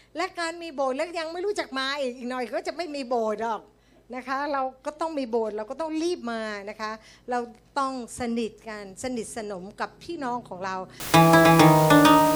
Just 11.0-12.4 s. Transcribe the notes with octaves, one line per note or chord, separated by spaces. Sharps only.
E3
E4
E3
D#3
D4
D#4